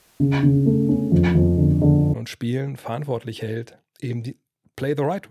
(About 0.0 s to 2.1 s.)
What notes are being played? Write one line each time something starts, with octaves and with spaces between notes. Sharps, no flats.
C#3
C#3
A3
C#4
F2
F2
D3
D3